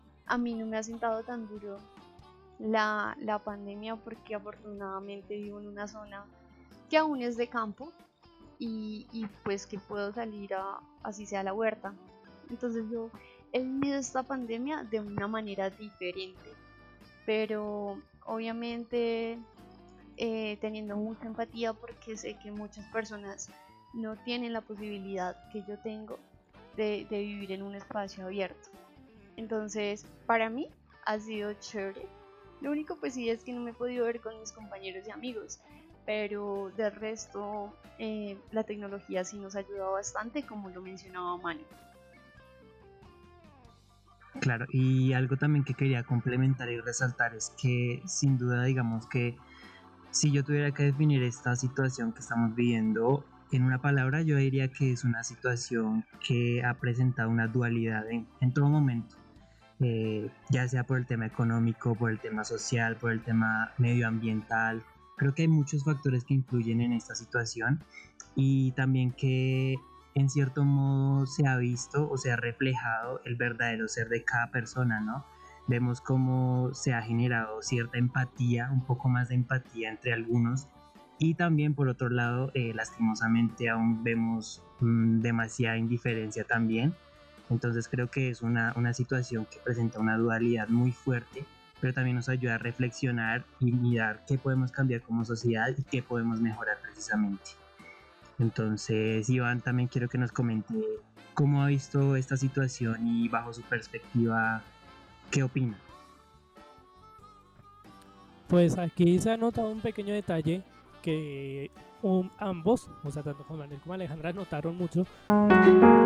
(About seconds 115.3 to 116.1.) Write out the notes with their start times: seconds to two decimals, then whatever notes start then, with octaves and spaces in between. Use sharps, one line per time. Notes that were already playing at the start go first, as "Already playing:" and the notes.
Already playing: G#3
115.50 F#3 F#4
115.66 F#4
115.82 A#3 G#4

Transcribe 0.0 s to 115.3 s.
a mí no me ha sentado tan duro la, la pandemia porque afortunadamente vivo en una zona que aún es de campo y, y, pues que puedo salir a así sea la huerta. Entonces yo he vivido esta pandemia de una manera diferente pero obviamente eh, teniendo mucha empatía porque sé que muchas personas no tienen la posibilidad que yo tengo de, vivir en un espacio abierto. Entonces, para mí ha sido chévere. Lo único pues sí es que no me he podido ver con mis compañeros y amigos, pero del resto eh, la tecnología sí nos ha ayudado bastante, como lo mencionaba Manu. Claro, y algo también que quería complementar y resaltar es que sin duda digamos que si yo tuviera que definir esta situación que estamos viviendo en una palabra, yo diría que es una situación que ha presentado una dualidad en, todo momento. Eh, ya sea por el tema económico, por el tema social, por el tema medioambiental. Creo que hay muchos factores que influyen en esta situación y también que en cierto modo se ha visto o se ha reflejado el verdadero ser de cada persona, ¿no? Vemos cómo se ha generado cierta empatía, un poco más de empatía entre algunos y también por otro lado, eh, lastimosamente aún vemos mm, demasiada indiferencia también. Entonces creo que es una, una situación que presenta una dualidad muy fuerte, pero también nos ayuda a reflexionar y mirar qué podemos cambiar como sociedad y qué podemos mejorar precisamente. Entonces, Iván, también quiero que nos comente cómo ha visto esta situación y bajo su perspectiva, ¿qué opina? Pues aquí se ha notado un pequeño detalle que ambos, o sea, tanto Juan Manuel como Alejandra, notaron mucho,